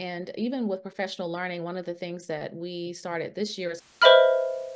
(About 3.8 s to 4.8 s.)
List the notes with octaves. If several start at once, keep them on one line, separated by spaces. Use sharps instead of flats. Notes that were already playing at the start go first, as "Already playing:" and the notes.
B4 C5 D#5 E5 B5 F6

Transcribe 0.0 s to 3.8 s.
And even with professional learning, one of the things that we started this year is